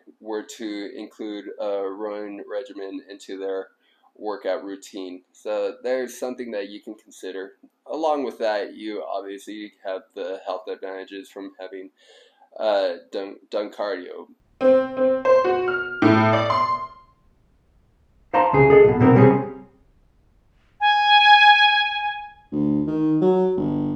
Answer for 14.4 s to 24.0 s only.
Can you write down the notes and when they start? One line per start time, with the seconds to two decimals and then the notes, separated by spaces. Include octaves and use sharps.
14.61 C4
14.97 C4
15.25 C5
15.44 F#4
15.68 F6
16.02 A2
16.33 D5
16.50 C6
18.34 C5 F5 A5 A#5 C6
18.53 C2 C#3 G#4
18.70 G#4 A4 D#5
18.84 B1 B2
19.00 B1 B2 C4 A#4
19.15 C3 G3 C4 C#4 G#4
20.81 G#5
22.52 D2
22.87 D#3
23.21 F#3
23.57 G1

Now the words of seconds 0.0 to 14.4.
were to include a rowing regimen into their workout routine. So there's something that you can consider. Along with that, you obviously have the health advantages from having uh, done, done cardio.